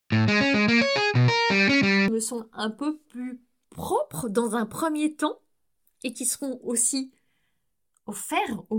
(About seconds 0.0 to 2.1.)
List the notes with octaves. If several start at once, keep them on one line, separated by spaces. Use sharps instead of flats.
A2
G#3
C#4
G#3
A#3
C#5
G#4
B2
A#4
G3
C#4
G3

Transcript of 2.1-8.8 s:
me sont un peu plus propres dans un premier temps et qui seront aussi offerts au